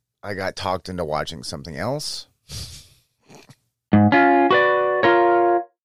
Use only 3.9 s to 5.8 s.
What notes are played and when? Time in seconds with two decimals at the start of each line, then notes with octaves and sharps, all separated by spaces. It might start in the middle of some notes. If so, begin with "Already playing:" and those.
3.93 G#2
4.12 C#4 F4
4.51 F#4 B4 D5
5.03 F4 A#4 C#5